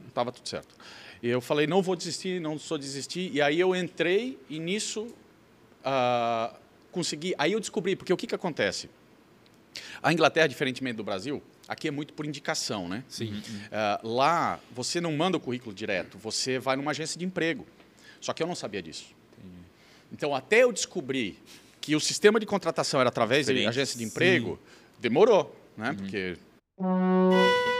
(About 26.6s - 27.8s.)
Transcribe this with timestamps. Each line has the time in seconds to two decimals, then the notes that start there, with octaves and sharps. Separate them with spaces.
26.81 F#3
27.33 B4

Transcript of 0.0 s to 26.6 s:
Tava tudo certo. E eu falei, não vou desistir, não sou desistir. E aí eu entrei e nisso uh, consegui. Aí eu descobri, porque o que, que acontece? A Inglaterra, diferentemente do Brasil, aqui é muito por indicação, né? Sim. Uh, lá, você não manda o currículo direto, você vai numa agência de emprego. Só que eu não sabia disso. Entendi. Então, até eu descobrir que o sistema de contratação era através da agência de emprego, Sim. demorou, né? Uhum. Porque,